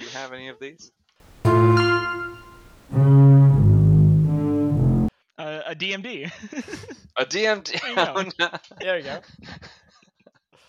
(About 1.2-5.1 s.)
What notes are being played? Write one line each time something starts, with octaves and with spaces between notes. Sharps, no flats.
A2 F4
C6 F6
C#3
G#1
D3
F1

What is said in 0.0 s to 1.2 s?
you have any of these?